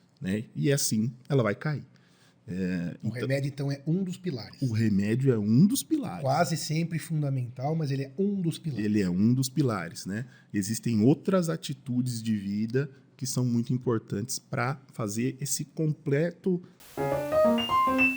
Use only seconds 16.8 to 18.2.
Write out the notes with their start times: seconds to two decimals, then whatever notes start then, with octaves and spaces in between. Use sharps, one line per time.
16.97 C#3
17.11 D4
17.32 D#5
17.44 A#3
17.58 F7
17.69 C6
17.87 C4
17.99 E7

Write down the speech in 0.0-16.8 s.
Né? E assim ela vai cair. É, o então, remédio, então, é um dos pilares. O remédio é um dos pilares. Quase sempre fundamental, mas ele é um dos pilares. Ele é um dos pilares, né? Existem outras atitudes de vida que são muito importantes para fazer esse completo